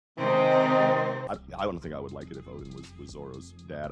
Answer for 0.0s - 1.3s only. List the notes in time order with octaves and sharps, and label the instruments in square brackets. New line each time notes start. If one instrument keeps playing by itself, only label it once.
[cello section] C3 [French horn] D#3 [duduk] G#3 [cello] C4